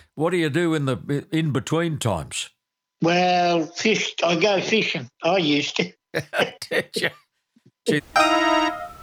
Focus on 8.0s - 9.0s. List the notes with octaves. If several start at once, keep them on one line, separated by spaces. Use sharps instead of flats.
D#4 E4 D#5 F5 G5 A#5 D#6 E6